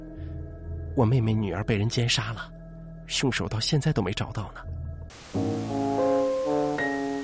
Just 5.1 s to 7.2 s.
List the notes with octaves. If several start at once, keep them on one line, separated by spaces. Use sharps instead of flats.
A1 D#3
C#3
C5
D3
C#3 A#6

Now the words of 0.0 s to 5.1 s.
：“我妹妹女儿被人奸杀了，凶手到现在都没找到呢，